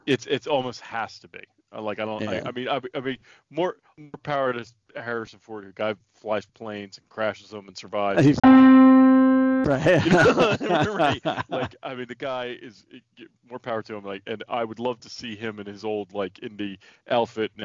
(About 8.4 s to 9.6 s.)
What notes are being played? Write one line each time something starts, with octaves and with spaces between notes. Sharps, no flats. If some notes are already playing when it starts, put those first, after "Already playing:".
C4